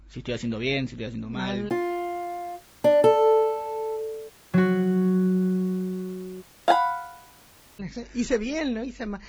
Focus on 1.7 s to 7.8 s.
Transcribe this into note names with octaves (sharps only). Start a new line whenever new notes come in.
F4
D4
A4
F#3 F#4
F5 F#5 G#5 B5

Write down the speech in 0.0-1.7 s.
Si estoy haciendo bien, si estoy haciendo mal.